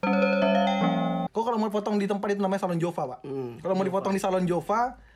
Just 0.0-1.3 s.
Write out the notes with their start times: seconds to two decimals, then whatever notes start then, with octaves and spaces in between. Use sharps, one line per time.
0.03 G3 C#4 C5
0.13 C#5
0.22 C5
0.33 C#5
0.42 G3 C#4 E5
0.55 F5
0.67 G5
0.81 F3 A#3 C#4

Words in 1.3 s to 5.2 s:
Kok kalau mau potong di tempat itu namanya salon Jova, pak. Hmm. Kalau mau dipotong di salon Jova,